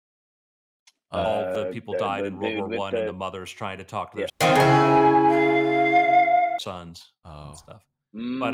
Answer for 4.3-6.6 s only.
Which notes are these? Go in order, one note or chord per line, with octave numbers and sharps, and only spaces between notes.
D#3 F3 C4
C#3 E4 G#5
F5